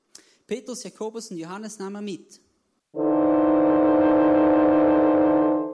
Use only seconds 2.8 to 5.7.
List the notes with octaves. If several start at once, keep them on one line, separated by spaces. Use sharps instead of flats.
D3 E3 D#4 A4 C5